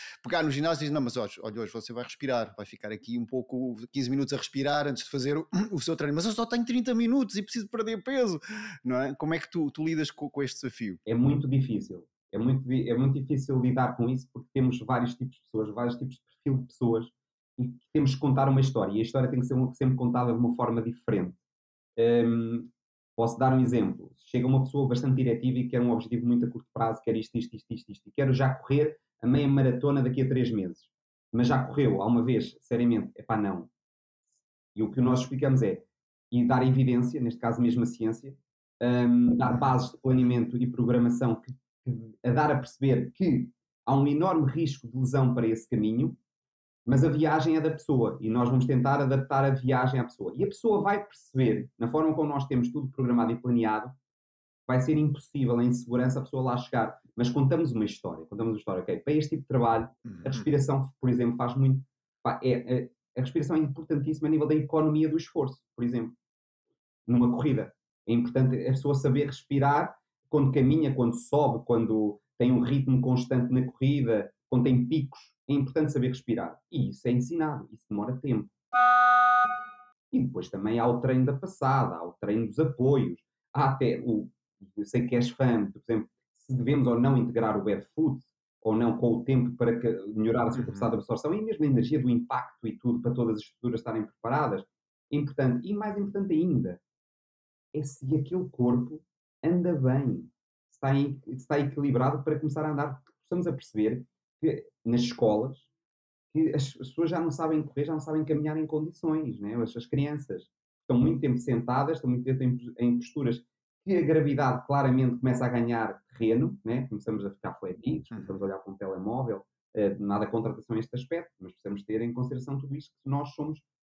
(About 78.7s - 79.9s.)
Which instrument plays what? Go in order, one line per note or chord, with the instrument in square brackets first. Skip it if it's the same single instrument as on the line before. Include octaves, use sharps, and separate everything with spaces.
[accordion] F#5 D#6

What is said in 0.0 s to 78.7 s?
pegar no ginásio e dizer, não, mas olha, olha, hoje você vai respirar, vai ficar aqui um pouco, 15 minutos a respirar antes de fazer o, o seu treino, mas eu só tenho 30 minutos e preciso perder peso, não é? Como é que tu, tu lidas com, com este desafio? É muito difícil. É muito, é muito difícil lidar com isso porque temos vários tipos de pessoas, vários tipos de perfil de pessoas e temos que contar uma história, e a história tem que ser sempre contada de uma forma diferente. Um, posso dar um exemplo. Chega uma pessoa bastante diretiva e quer um objetivo muito a curto prazo, quer isto, isto, isto, isto, isto, e quero já correr a meia maratona daqui a três meses. Mas já correu alguma vez, seriamente? É pá, não. E o que nós explicamos é, e dar evidência, neste caso mesmo a ciência, um, dar bases de planeamento e programação que, que, a dar a perceber que há um enorme risco de lesão para esse caminho, mas a viagem é da pessoa e nós vamos tentar adaptar a viagem à pessoa. E a pessoa vai perceber, na forma como nós temos tudo programado e planeado, vai ser impossível, em segurança, a pessoa lá chegar. Mas contamos uma história, contamos uma história, ok? Para este tipo de trabalho, a uhum. respiração, por exemplo, faz muito. É, é, a respiração é importantíssima a nível da economia do esforço, por exemplo, numa corrida. É importante a pessoa saber respirar quando caminha, quando sobe, quando tem um ritmo constante na corrida, quando tem picos é importante saber respirar. E isso é ensinado, isso demora tempo.